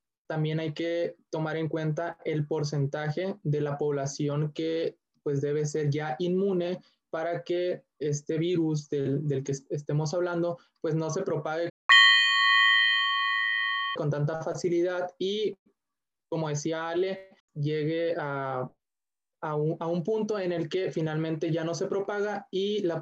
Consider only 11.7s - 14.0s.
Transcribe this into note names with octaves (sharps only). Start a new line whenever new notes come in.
C#6 A#6 B6 G7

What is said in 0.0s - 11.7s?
también hay que tomar en cuenta el porcentaje de la población que pues debe ser ya inmune para que este virus del, del, que estemos hablando pues no se propague